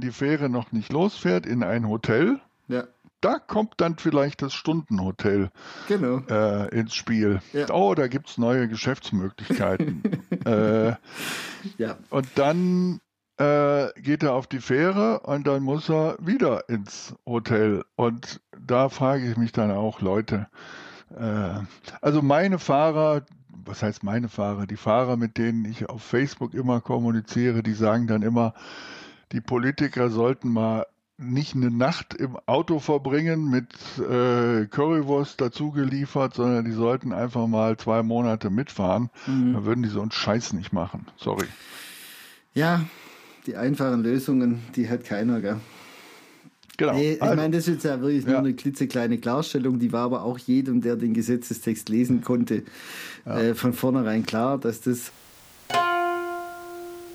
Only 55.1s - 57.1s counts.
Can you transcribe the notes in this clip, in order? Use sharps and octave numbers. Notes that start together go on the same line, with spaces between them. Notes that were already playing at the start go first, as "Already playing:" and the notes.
F4 F#5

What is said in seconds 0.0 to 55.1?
die Fähre noch nicht losfährt, in ein Hotel. Ja da kommt dann vielleicht das Stundenhotel genau. äh, ins Spiel. Ja. Oh, da gibt es neue Geschäftsmöglichkeiten. äh, ja. Und dann äh, geht er auf die Fähre und dann muss er wieder ins Hotel. Und da frage ich mich dann auch, Leute, äh, also meine Fahrer, was heißt meine Fahrer? Die Fahrer, mit denen ich auf Facebook immer kommuniziere, die sagen dann immer, die Politiker sollten mal nicht eine Nacht im Auto verbringen mit äh, Currywurst dazu geliefert, sondern die sollten einfach mal zwei Monate mitfahren. Mhm. Dann würden die so einen Scheiß nicht machen. Sorry. Ja, die einfachen Lösungen, die hat keiner, gell? Genau. Nee, ich also, meine, das ist jetzt ja wirklich ja. nur eine klitzekleine Klarstellung, die war aber auch jedem, der den Gesetzestext lesen konnte, ja. äh, von vornherein klar, dass das